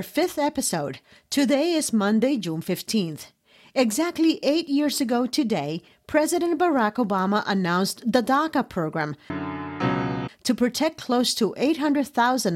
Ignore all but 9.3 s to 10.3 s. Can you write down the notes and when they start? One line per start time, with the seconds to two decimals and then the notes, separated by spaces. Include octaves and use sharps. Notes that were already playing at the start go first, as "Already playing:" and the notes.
Already playing: F#2 D3 F#3 E4
9.80 C#2 B2 F#3 C#4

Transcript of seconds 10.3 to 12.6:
to protect close to 800,000